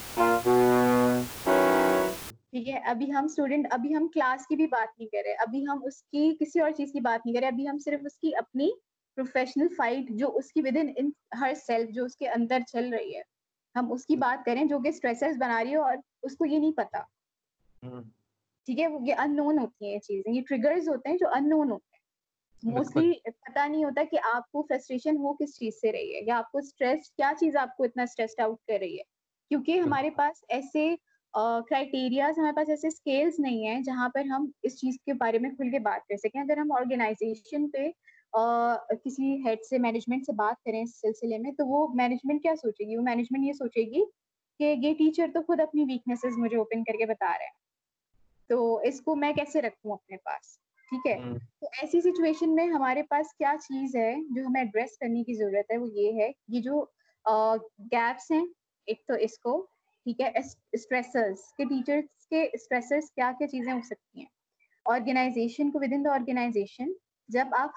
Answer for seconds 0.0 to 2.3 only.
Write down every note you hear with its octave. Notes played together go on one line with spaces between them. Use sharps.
A#2 F4
B2
D#3 F#3 C#4 E4 B4 C#5